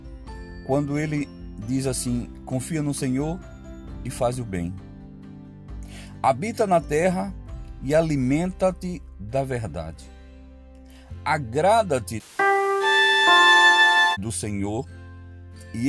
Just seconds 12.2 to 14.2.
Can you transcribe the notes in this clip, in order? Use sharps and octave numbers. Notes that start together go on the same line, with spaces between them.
G4
A5
F4